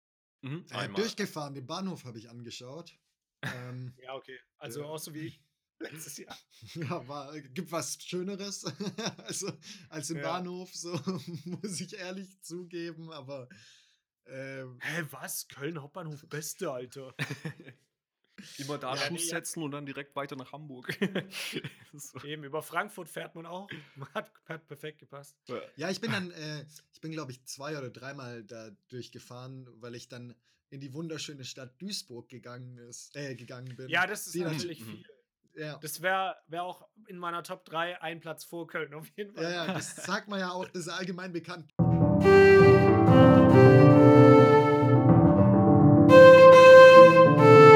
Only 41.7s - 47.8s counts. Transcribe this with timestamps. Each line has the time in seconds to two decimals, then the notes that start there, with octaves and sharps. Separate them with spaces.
41.79 E2
42.01 G2
42.23 G4
42.60 E2
42.65 G2
42.87 A2
43.08 E2 C4
43.23 G2
43.37 A2
43.51 C3 G4
43.65 D3
43.80 D3
43.94 C3 A4
44.17 C3
44.38 D3
44.81 C3
44.95 A2
45.09 E2
45.24 G2
45.38 G2
45.53 A2
45.67 D3
45.81 D3
45.96 E3
46.11 C5
46.53 C5
46.96 E3
47.11 E3
47.25 D3
47.39 C3 A4
47.55 D3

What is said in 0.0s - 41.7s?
Mhm. Äh, durchgefahren, den Bahnhof habe ich angeschaut. ähm, ja, okay. Also ja. auch so wie ich letztes Jahr. Ja, war, gibt was Schöneres also, als im ja. Bahnhof, so muss ich ehrlich zugeben, aber. Ähm, Hä, was? Köln Hauptbahnhof, beste, Alter. Immer da ja, Schuss setzen und dann direkt weiter nach Hamburg. so. Eben, über Frankfurt fährt man auch. Hat, hat perfekt gepasst. Ja, ich bin dann, äh, ich bin, glaube ich, zwei oder dreimal da durchgefahren, weil ich dann in die wunderschöne Stadt Duisburg gegangen, ist, äh, gegangen bin. Ja, das ist die natürlich viel. Ja. Das wäre wär auch in meiner Top 3 ein Platz vor Köln auf jeden Fall. Ja, ja, das sagt man ja auch, das ist allgemein bekannt.